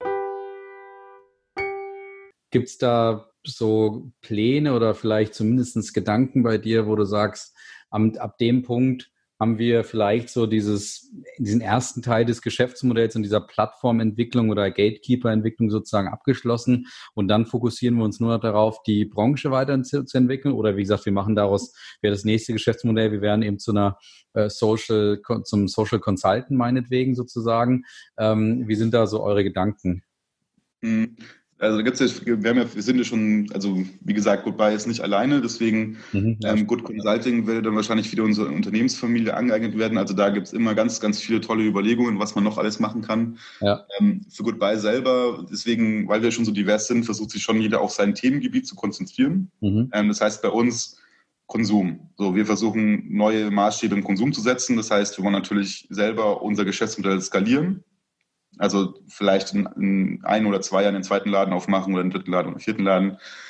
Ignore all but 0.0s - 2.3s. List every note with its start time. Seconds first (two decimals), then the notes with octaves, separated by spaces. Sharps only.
0.01 G4 B4
1.57 G4 C#7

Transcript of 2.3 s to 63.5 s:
Gibt es da so Pläne oder vielleicht zumindest Gedanken bei dir, wo du sagst, am, ab dem Punkt haben wir vielleicht so dieses, diesen ersten Teil des Geschäftsmodells und dieser Plattformentwicklung oder Gatekeeper-Entwicklung sozusagen abgeschlossen und dann fokussieren wir uns nur darauf, die Branche weiter zu, entwickeln oder wie gesagt, wir machen daraus, wäre das nächste Geschäftsmodell, wir werden eben zu einer äh, Social, zum Social Consultant meinetwegen sozusagen. Ähm, wie sind da so eure Gedanken? Mhm. Also da gibt's ja, wir, haben ja, wir sind ja schon, also wie gesagt, Goodbye ist nicht alleine, deswegen mhm, ähm, Good Consulting würde dann wahrscheinlich wieder unsere Unternehmensfamilie angeeignet werden. Also da gibt's immer ganz, ganz viele tolle Überlegungen, was man noch alles machen kann. Ja. Ähm, für Goodbye selber, deswegen, weil wir schon so divers sind, versucht sich schon jeder auf sein Themengebiet zu konzentrieren. Mhm. Ähm, das heißt bei uns Konsum. So, wir versuchen neue Maßstäbe im Konsum zu setzen. Das heißt, wir wollen natürlich selber unser Geschäftsmodell skalieren. Also vielleicht in, in ein oder zwei Jahren den zweiten Laden aufmachen oder den dritten Laden oder den vierten Laden.